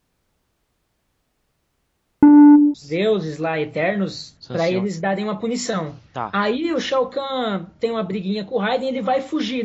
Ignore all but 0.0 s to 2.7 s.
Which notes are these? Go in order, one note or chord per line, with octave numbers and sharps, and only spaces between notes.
D4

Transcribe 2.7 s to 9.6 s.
pros deuses lá eternos, pra Sancião. eles darem uma punição. Tá. Aí o Shao Kahn tem uma briguinha com o Raiden, ele vai fugir.